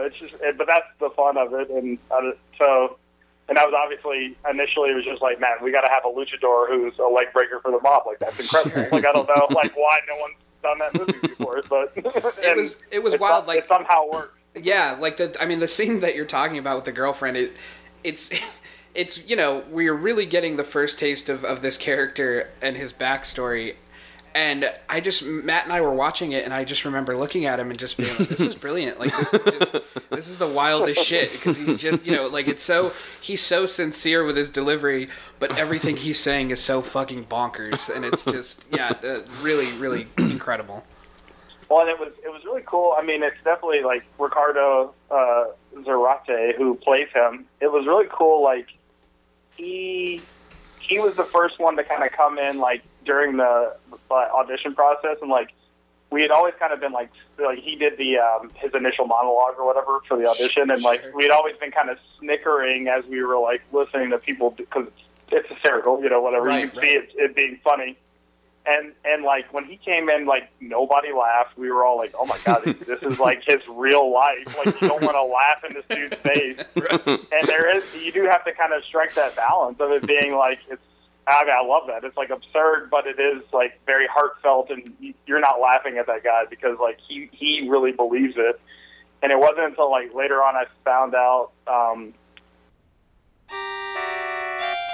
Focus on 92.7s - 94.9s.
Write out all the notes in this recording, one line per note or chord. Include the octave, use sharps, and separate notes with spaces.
G4 A#5
F#4 D5 E5
F5 G5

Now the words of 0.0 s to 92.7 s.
It's just it, but that's the fun of it. And uh, so and that was obviously initially it was just like man we got to have a luchador who's a leg breaker for the mob. Like that's incredible. Like i don't know like why no one's done that movie before but It was it was wild. some- Like it somehow worked Yeah, like the I mean the scene that you're talking about with the girlfriend, it, it's it's you know we're really getting the first taste of, of this character and his backstory, and I just Matt and I were watching it, and I just remember looking at him and just being like, "This is brilliant! Like this is just this is the wildest shit." Because he's just you know like it's so he's so sincere with his delivery, but everything he's saying is so fucking bonkers, and it's just yeah, uh, really really incredible. Well, and it was it was really cool. I mean, it's definitely like Ricardo uh, Zarate who plays him. It was really cool. Like he he was the first one to kind of come in like during the uh, audition process, and like we had always kind of been like like he did the um, his initial monologue or whatever for the audition, and like we had always been kind of snickering as we were like listening to people because it's hysterical, you know, whatever Right, you can right. see it, it being funny and and like when he came in, like nobody laughed. We were all like, "Oh my god, this, this is like his real life." Like you don't want to laugh in this dude's face. And there is, you do have to kind of strike that balance of it being like it's. I mean, I love that. It's like absurd, but it is like very heartfelt, and you- you're not laughing at that guy because like he he really believes it. and it wasn't until like later on I found out um,